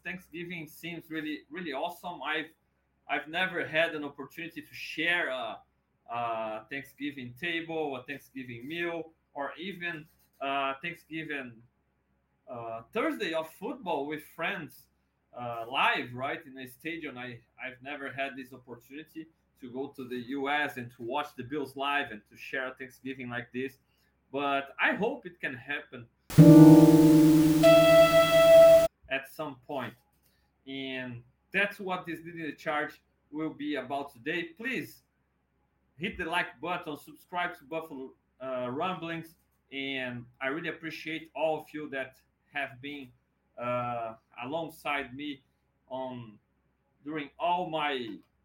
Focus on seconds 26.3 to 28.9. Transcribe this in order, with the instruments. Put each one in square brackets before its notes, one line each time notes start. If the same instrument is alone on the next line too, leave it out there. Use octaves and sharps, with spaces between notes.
[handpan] D#3 E3 D4
[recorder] E5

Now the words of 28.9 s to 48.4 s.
at some point. And that's what this Leading the Charge will be about today. Please hit the like button, subscribe to Buffalo uh, Rumblings, and I really appreciate all of you that have been uh, alongside me on during all my